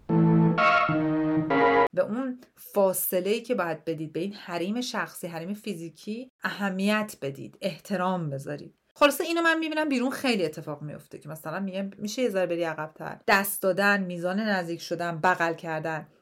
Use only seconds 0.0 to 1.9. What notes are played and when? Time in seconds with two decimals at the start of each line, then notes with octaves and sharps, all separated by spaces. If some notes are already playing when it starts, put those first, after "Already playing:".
0.09 E3 A3
0.58 D#5 F5 C#6 E6 F6
0.89 D#3
1.50 C#4 G#4 A#4 F5 B5